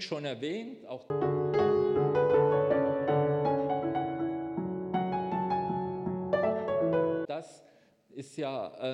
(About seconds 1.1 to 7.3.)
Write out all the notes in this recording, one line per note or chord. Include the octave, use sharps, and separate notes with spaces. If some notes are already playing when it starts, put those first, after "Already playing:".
Already playing: D3 G#4
D3 F#4
G#4
G#3 F#4
D3 G#4
B4
B4
D3 A4
C#5
C#4 D5
D3 F#5
C#4 G#5
F#5
E4
F#5
E4
F#3
F#3 F#5
G#5
F#3 A5
G#5
F#3
F#3
D5
A3 E5
C#5
E3
B4